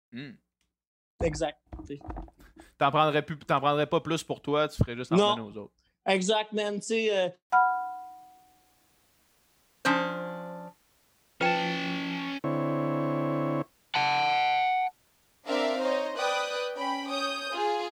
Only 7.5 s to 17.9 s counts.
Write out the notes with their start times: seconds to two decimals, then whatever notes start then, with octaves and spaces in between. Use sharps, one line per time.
7.52 F#5 B5 F6
9.85 F3 C#4 D4 C5
11.41 F3 C#4 B4 G5 A5
12.44 D3 C4 E4 C#5
13.95 F#5 A5
15.47 C4 D4 A#4 D5 E5 F5
15.79 D#4 C5 C#5 D#5
16.19 B4 D5 G5 D#6 F#6
16.76 C#4 G5 B5
17.09 C#5 D#6 G6
17.53 F4 G#4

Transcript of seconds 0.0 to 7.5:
Hmm. Exact. T'en prendrais, plus, prendrais pas plus pour toi, tu ferais juste en donner aux autres. Exact, man. Euh,